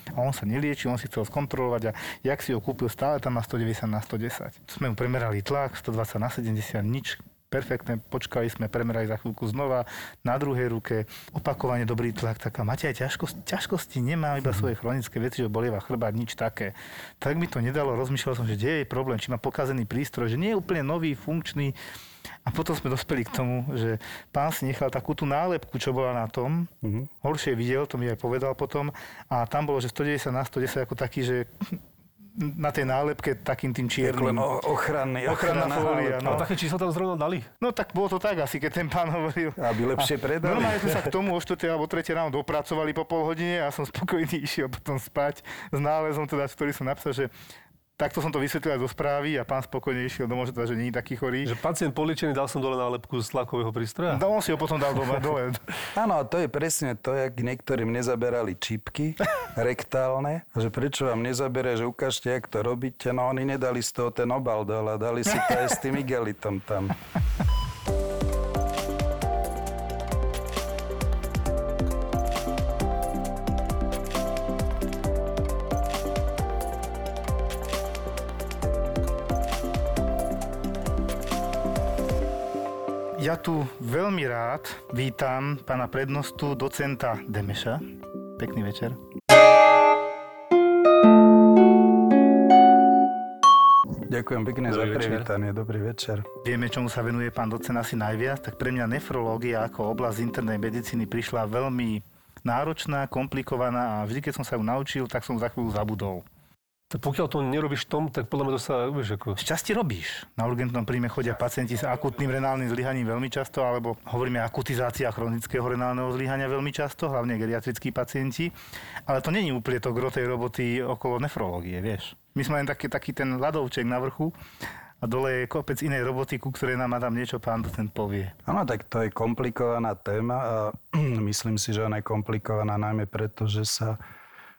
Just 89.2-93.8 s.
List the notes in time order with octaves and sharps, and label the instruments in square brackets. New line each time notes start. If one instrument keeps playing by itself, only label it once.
[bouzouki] D4 D#4 G#4
[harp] F4
D#5
A3
F#4
C#4
F#5
[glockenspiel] C#6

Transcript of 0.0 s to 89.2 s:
A on sa nelieči, on si chcel skontrolovať a jak si ho kúpil, stále tam má 190 na 110. Sme mu premerali tlak, 120 na 70, nič perfektné, počkali sme, premerali za chvíľku znova, na druhej ruke, opakovane dobrý tlak, taká máte aj ťažkosti, ťažkosti, nemá iba svoje chronické veci, že bolieva chrbát, nič také. Tak mi to nedalo, rozmýšľal som, že kde je problém, či má pokazený prístroj, že nie je úplne nový, funkčný, a potom sme dospeli k tomu, že pán si nechal takú tú nálepku, čo bola na tom. Uh-huh. Horšie videl, to mi aj povedal potom. A tam bolo, že 190 na 110 ako taký, že na tej nálepke takým tým čiernym. Len ochranný, ochranná, ochranná fólia. No. A také číslo tam zrovna dali? No tak bolo to tak asi, keď ten pán hovoril. Aby lepšie predali. Normálne sme sa k tomu o 4. alebo 3. ráno dopracovali po pol hodine a som spokojný išiel potom spať s nálezom, teda, ktorý som napísal, že Takto som to vysvetlil aj zo správy a pán spokojne išiel domov, že, teda, že nie je taký chorý. Že pacient poličený dal som dole nálepku z tlakového prístroja? No, on si ho potom dal doma, dole. Áno, to je presne to, jak niektorým nezaberali čipky rektálne, že prečo vám nezabere, že ukážte, jak to robíte. No oni nedali z toho ten obal dole, dali si to aj s tým igelitom tam. tu veľmi rád vítam pána prednostu docenta Demeša. Pekný večer.